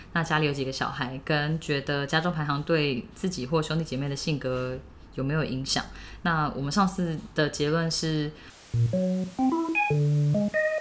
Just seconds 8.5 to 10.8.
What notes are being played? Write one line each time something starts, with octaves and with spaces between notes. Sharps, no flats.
A#2
F#3
C4
E4
G#5
D3
G#3
D#5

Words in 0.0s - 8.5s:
那家里有几个小孩，跟觉得家中排行对自己或兄弟姐妹的性格有没有影响？那我们上次的结论是，